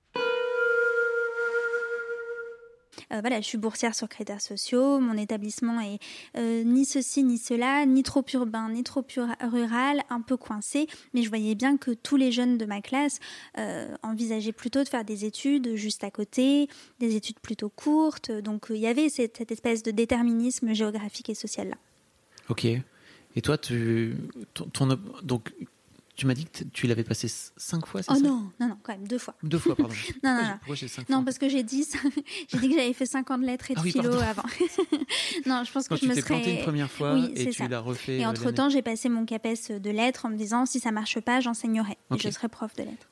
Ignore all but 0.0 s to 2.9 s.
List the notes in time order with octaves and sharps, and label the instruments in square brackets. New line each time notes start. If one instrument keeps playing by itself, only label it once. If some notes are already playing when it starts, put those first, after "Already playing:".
[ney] A#4 [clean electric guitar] B4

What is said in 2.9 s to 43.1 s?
euh, voilà, je suis boursière sur critères sociaux, mon établissement est euh, ni ceci ni cela, ni trop urbain, ni trop rural, un peu coincé, mais je voyais bien que tous les jeunes de ma classe euh, envisageaient plutôt de faire des études juste à côté, des études plutôt courtes, donc il y avait cette, espèce de déterminisme géographique et social là. Ok. Et toi, tu, ton donc tu m'as dit que tu l'avais passé cinq fois, c'est oh ça non, non, non, quand même deux fois. Deux fois, pardon. non, non, non. Pourquoi j'ai cinq Non, parce que j'ai dit, j'ai dit que j'avais fait 50 lettres et de ah philo avant. non, je pense que je me serais. planté une première fois oui, et tu l'as refait. Et euh, entre temps, j'ai passé mon CAPES de lettres en me disant si ça marche pas, j'enseignerai. Et je serai prof de lettres.